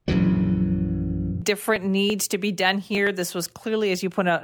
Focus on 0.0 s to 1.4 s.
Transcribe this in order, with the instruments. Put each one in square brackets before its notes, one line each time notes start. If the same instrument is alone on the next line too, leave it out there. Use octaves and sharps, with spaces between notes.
[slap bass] A#1 F#2 E3 F#3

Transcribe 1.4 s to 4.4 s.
different needs to be done here? This was clearly, as you point out,